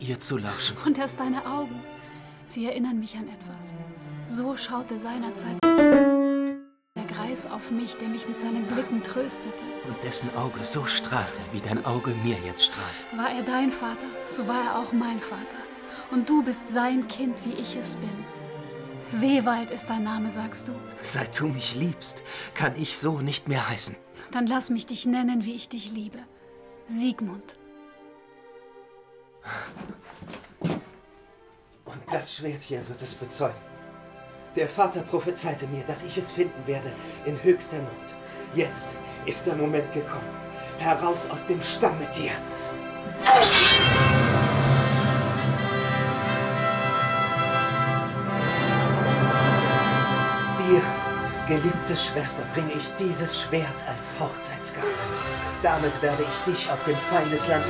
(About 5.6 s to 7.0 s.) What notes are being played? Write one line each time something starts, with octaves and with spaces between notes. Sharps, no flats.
E4
D4
C#4